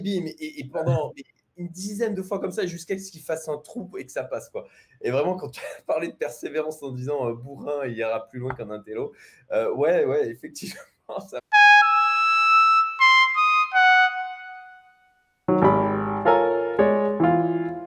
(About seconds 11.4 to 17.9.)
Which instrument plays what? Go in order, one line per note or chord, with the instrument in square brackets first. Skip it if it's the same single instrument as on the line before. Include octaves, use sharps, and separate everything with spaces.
[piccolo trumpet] G#5
E6
C6
D#6
F#5
[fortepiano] D#3 F#3
G#1 G4 B5
F4 A4 A#4 C#5 G#5 A#5
G#3 C#5 D5
E3 F4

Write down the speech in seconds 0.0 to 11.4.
bim, et, pendant une dizaine de fois comme ça jusqu'à ce qu'il fasse un trou et que ça passe. quoi. Et vraiment, quand tu parlé de persévérance en disant euh, bourrin, il ira plus loin qu'un intello, euh, ouais, ouais, effectivement. Ça